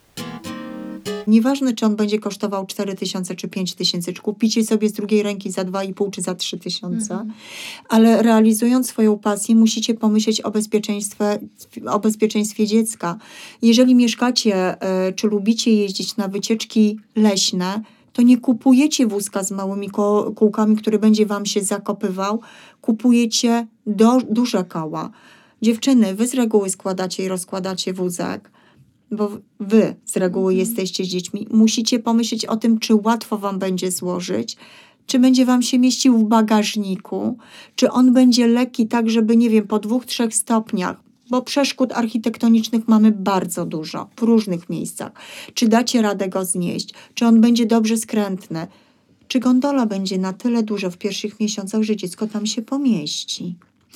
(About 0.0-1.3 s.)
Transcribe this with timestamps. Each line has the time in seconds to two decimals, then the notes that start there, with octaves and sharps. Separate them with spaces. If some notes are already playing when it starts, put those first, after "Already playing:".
0.17 B2 E3 G#3 A#3 B3
0.44 D#3 G3 A#3 C4 D#4
1.06 G3 G#4 D5 E5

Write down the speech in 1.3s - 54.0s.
Nieważne, czy on będzie kosztował 4 tysiące czy 5 tysięcy, czy kupicie sobie z drugiej ręki za 2,5 czy za 3 tysiące, Mhm. ale realizując swoją pasję, musicie pomyśleć o bezpieczeństwie, o bezpieczeństwie dziecka. Jeżeli mieszkacie e, czy lubicie jeździć na wycieczki leśne, to nie kupujecie wózka z małymi kółkami, który będzie wam się zakopywał, kupujecie do, duże koła. Dziewczyny, wy z reguły składacie i rozkładacie wózek, bo wy z reguły jesteście z dziećmi. Musicie pomyśleć o tym, czy łatwo wam będzie złożyć, czy będzie wam się mieścił w bagażniku, czy on będzie lekki tak, żeby, nie wiem, po dwóch, trzech stopniach, bo przeszkód architektonicznych mamy bardzo dużo w różnych miejscach. Czy dacie radę go znieść? Czy on będzie dobrze skrętny? Czy gondola będzie na tyle duża w pierwszych miesiącach, że dziecko tam się pomieści?